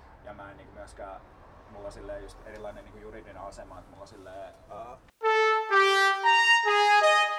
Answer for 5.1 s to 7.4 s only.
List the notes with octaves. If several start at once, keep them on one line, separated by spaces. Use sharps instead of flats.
A4
G4
A#5
G#4
D#5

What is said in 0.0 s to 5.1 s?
ja mä en niinku myöskään, mulla on silleen just erilainen niinku juridinen asema, että mulla on silleen,